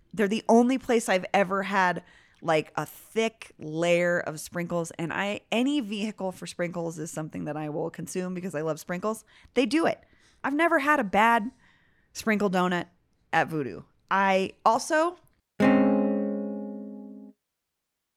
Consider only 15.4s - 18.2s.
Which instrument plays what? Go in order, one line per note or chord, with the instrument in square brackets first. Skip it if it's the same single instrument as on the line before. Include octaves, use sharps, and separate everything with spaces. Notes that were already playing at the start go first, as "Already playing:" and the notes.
[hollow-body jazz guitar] G#3 C4 C#4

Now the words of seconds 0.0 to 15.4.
they're the only place I've ever had like a thick layer of sprinkles and I any vehicle for sprinkles is something that I will consume because I love sprinkles. They do it. I've never had a bad sprinkle donut at Voodoo. I also